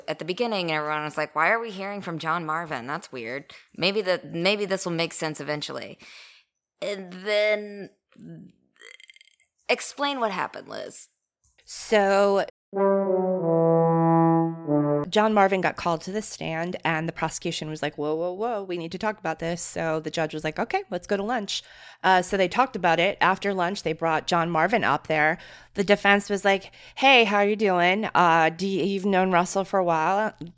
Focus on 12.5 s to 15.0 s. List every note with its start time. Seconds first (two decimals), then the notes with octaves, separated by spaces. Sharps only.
12.74 G3
13.06 F#3
13.38 E3
14.67 D3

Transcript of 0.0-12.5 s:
at the beginning, and everyone was like, "Why are we hearing from John Marvin? That's weird. Maybe that maybe this will make sense eventually." And then explain what happened, Liz. So